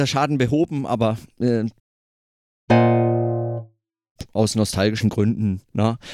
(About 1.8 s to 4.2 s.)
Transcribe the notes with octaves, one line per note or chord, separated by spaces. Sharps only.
A#2 F4 C5 D#5 F#5 G#5